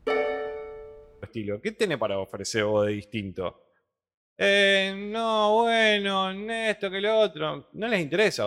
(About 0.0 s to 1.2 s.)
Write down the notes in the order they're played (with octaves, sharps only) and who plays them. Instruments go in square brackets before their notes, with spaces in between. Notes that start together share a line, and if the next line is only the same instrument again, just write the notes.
[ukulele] A4 D5 D#5 F#5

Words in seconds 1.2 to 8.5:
estilo. ¿Qué tenés para ofrecer vos de distinto? Eh, no, bueno, esto que lo otro. No les interesa.